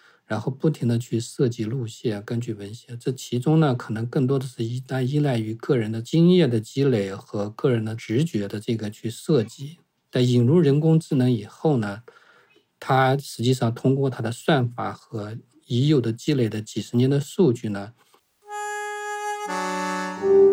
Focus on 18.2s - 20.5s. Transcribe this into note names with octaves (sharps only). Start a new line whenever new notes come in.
G#4
F#3 D4
D2 G#2 G4